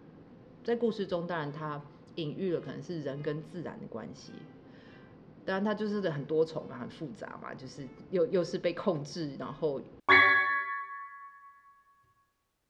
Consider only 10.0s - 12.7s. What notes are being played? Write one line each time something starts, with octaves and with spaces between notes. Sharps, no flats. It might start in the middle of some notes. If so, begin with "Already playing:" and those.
C#6 G#6 A6 B6 C#7